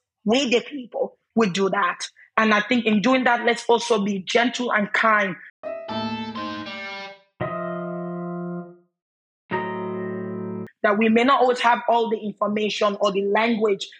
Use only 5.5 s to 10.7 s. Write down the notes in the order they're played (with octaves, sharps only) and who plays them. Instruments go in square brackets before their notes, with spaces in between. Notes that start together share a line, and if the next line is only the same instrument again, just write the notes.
[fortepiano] D#5 E5
[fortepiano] D#2 A2 [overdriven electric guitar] A4
[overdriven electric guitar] D#4 C5
G3
[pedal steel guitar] F3 D#5 E5 D#6
[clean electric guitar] A2 F#3 C4 D#5 A#5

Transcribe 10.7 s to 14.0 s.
that we may not always have all the information or the language.